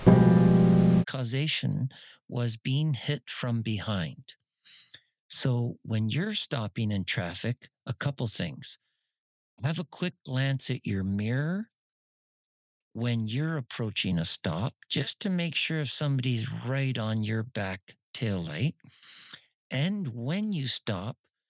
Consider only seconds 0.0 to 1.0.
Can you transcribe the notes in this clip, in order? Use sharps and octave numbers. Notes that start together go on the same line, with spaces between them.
B2 F3 G3 G#3